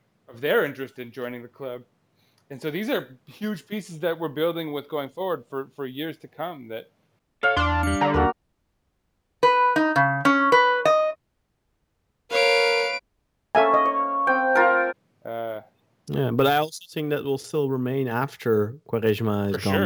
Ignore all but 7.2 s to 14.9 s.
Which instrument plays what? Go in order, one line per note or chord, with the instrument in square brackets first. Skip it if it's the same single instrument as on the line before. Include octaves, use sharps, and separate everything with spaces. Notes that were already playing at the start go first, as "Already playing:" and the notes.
[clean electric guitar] A4 C#5 [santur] F5
[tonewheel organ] E2 [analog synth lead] D4 [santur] D5 [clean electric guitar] C6
[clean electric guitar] G3 D4 [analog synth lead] C#7
[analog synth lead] D3 [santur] A#5
[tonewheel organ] D#2 [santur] A#3 F#4
[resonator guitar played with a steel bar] B4
D#4
C#3
C#4
B4
D#5
[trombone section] A#4 [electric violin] B4 D7 [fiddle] C#5 [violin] F5
[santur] A#3 C#4 [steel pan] A4 E5 G#5
[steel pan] D#5
[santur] C#5
[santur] C4 [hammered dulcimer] G5
[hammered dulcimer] F4 A#4 [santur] A5